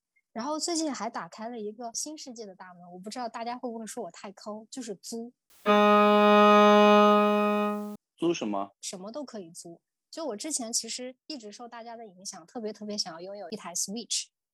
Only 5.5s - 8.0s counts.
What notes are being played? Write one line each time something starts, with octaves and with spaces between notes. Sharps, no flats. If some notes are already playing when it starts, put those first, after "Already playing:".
G#3 D#6